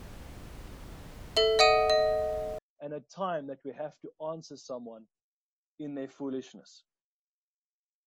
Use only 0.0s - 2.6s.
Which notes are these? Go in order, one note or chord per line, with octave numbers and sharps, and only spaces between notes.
A4 E5
D#5 F#5 D#6 D#7
D#5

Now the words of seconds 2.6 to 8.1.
and a time that we have to answer someone in their foolishness